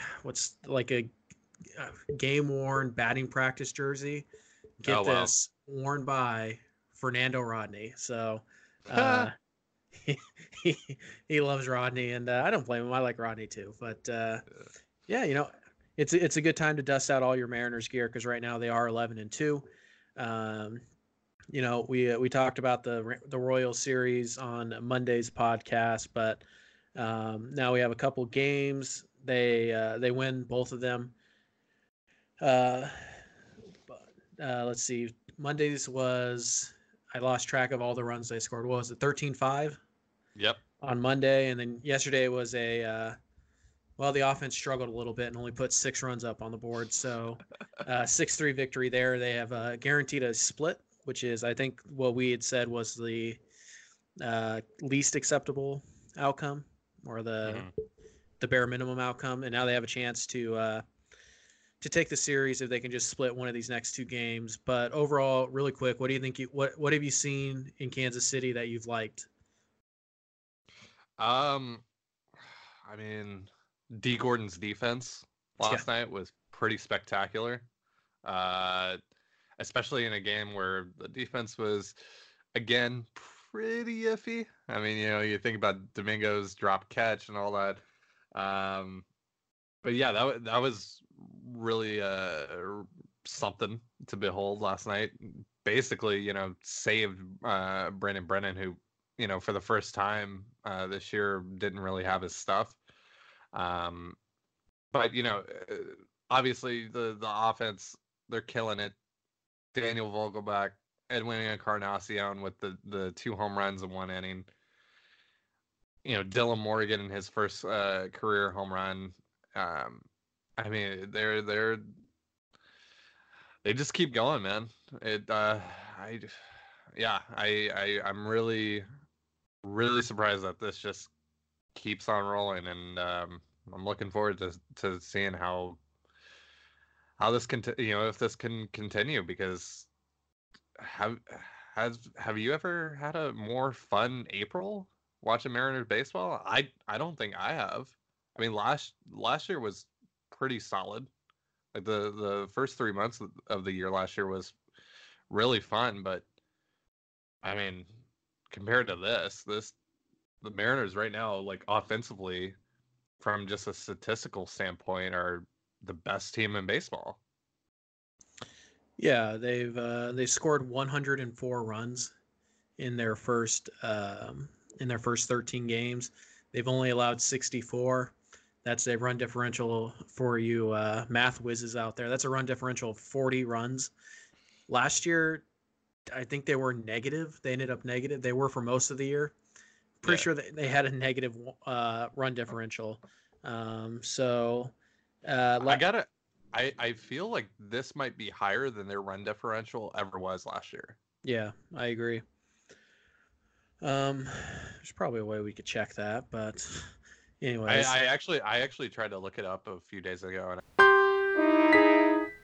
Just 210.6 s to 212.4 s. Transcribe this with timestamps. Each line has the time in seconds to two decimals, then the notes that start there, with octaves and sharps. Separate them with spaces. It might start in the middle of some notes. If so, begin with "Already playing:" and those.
210.79 G4 C6 G6
211.36 D#4 E4
211.73 G#4 B6